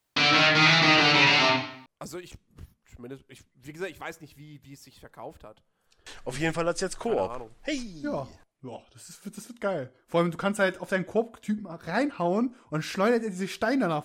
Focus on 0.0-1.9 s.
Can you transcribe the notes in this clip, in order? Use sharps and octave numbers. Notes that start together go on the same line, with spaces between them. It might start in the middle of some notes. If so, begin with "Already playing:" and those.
D3
D#3
D#3
E3
D#3
D3
C#3
D3
C3